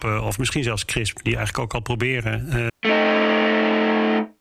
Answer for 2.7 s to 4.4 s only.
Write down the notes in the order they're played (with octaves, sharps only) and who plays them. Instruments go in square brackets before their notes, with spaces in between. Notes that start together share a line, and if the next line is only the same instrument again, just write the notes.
[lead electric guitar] A3 D#4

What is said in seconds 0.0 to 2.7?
mm -hmm. of misschien zelfs CRISP, die eigenlijk ook al proberen uh,